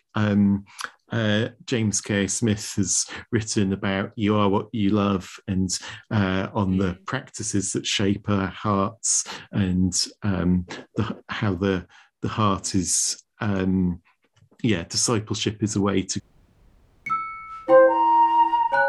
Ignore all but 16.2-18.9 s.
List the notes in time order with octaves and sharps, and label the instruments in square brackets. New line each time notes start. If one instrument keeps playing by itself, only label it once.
[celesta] E6 C#7
[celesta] E4 G5 C6 [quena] C5
[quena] A#5
[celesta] C#5 G#5 F#6